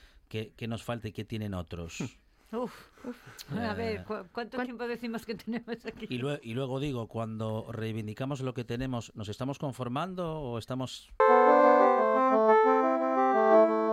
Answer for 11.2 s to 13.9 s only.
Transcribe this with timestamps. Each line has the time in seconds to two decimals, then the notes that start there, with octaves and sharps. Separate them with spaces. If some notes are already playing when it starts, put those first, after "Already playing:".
Already playing: A4 C5
11.29 B3
11.46 D4
11.63 B3
11.79 G4
11.97 A3
12.14 C4
12.31 A3
12.48 A4
12.65 C4
12.82 E4
12.99 C4
13.16 G4
13.34 A3
13.51 E4
13.67 A3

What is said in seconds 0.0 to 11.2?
qué, qué nos falta y qué tienen otros. Uf, uf. A Eh, ver, ¿cu- ¿cuánto tiempo decimos que tenemos aquí? Y, lue- y luego digo, cuando reivindicamos lo que tenemos, ¿nos estamos conformando o estamos,